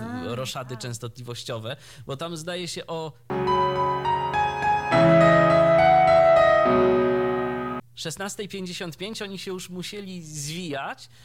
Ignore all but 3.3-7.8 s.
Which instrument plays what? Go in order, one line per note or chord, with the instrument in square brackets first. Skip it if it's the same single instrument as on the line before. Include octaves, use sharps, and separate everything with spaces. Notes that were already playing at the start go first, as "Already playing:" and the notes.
Already playing: [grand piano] C#2 C#3 F#3
B5
B5
A#5
G#5
G#5
C#2 C#3 E3 E5
D#5
E5
F#5
E5
D#5
C#2 B2 F#3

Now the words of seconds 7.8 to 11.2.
16.55 oni się już musieli zwijać,